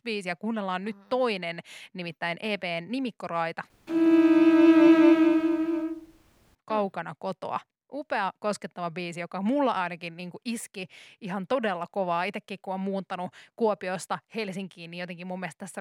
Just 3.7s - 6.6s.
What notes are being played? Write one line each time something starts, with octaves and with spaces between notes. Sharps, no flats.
D#4 E4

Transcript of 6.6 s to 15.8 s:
Kaukana kotoa. Upea, koskettava biisi, joka mulla ainakin niin kuin iski ihan todella kovaa. Itsekin kun on muuttanut Kuopiosta Helsinkiin, niin jotenkin mun mielestä tässä